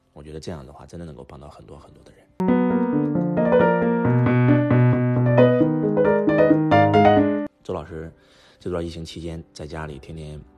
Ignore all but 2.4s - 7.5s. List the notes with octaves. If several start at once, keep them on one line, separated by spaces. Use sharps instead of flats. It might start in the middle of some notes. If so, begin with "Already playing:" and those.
Already playing: F#3
B3
A#3
D3
F3
A#3 D#5
D5
B4
F3 A#4 D5
A#3
B2
B2
D4
B2
B2
B2
D5
B3 B4 D#5
D#3
G#3
B4
G#3 A#4 D5
D#3 D5
B4 D#5
D#3
G#2 D5 F5
G#3 F5
D#5 F#5
D4